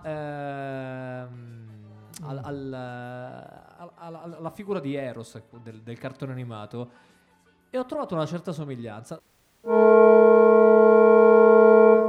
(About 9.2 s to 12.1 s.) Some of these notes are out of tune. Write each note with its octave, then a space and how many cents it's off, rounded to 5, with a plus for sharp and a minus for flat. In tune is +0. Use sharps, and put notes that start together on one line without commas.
A3 -25 A#4 +0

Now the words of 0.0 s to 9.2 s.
ehm, al- al- al- al- alla figura di Eros del, del cartone animato e ho trovato una certa somiglianza.